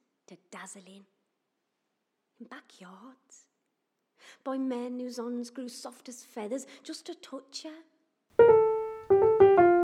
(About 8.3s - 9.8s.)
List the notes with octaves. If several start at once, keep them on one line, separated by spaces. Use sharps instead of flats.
A#4
A4
G4
A4
G4
F4